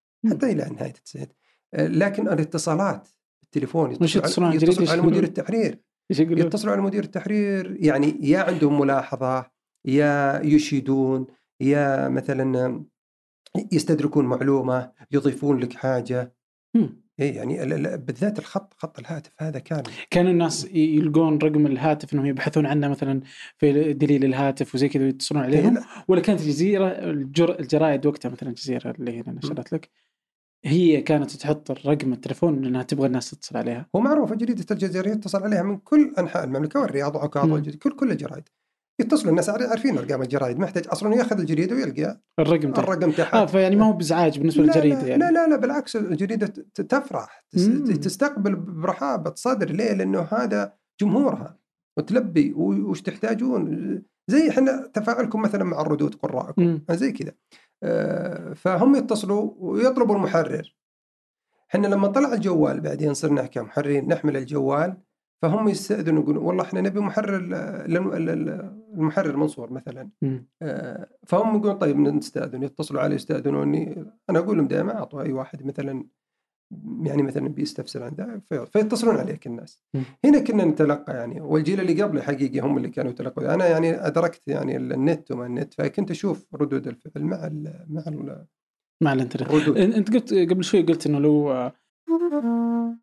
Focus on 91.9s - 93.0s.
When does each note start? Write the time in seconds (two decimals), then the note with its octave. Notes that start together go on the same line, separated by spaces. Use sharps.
92.08 E4
92.19 F4
92.30 D4
92.41 A#3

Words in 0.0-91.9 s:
حتى إلى نهاية التسعينات. آه، لكن الاتصالات التليفون يتصلون على, يتصلون على مدير التحرير. يتصلوا على مدير التحرير يعني يا عندهم ملاحظة يا يشيدون يا مثلا يستدركون معلومة يضيفون لك حاجة. اي يعني بالذات الخط خط الهاتف هذا كان كان الناس يلقون رقم الهاتف إنهم يبحثون عنه مثلا في دليل الهاتف وزي كذا ويتصلون عليهم. ولا كانت الجزيرة الجر... الجرايد وقتها مثلا الجزيرة اللي هنا نشرت لك هي كانت تحط الرقم التليفون إنها تبغى الناس تتصل عليها. هو معروف جريدة الجزيرة يتصل عليها من كل أنحاء المملكة والرياض وعكاظ كل كل الجرايد يتصلوا الناس عار- عارفين أرقام الجرايد ما يحتاج أصلا ياخذ الجريدة ويلقى الرقم تحت الرقم تحت آه فيعني ما هو بإزعاج بالنسبة لا للجريدة لا, يعني لا لا لا بالعكس الجريدة تفرح. تستقبل برحابة صدر ليه؟ لأنه هذا جمهورها وتلبي وش تحتاجون زي إحنا تفاعلكم مثلا مع الردود قراءكم مم. زي كذا آه، فهم يتصلوا ويطلبوا المحرر إحنا لما طلع الجوال بعدين صرنا كمحررين نحمل الجوال فهم يستأذنوا يقولوا والله إحنا نبي محرر المحرر منصور مثلا. آه، فهم يقولون طيب نستأذن يتصلوا علي يستأذنوني. أنا أقول لهم دائما أعطوا أي واحد مثلا يعني مثلا بيستفسر عن ذا في- فيتصلون عليك الناس. هنا كنا نتلقى يعني والجيل اللي قبلي حقيقي هم اللي كانوا يتلقوا أنا يعني أدركت يعني النت وما النت فكنت أشوف ردود الفعل مع ال مع ال- مع الإنترنت. أنت قلت قبل شوي قلت إنه لو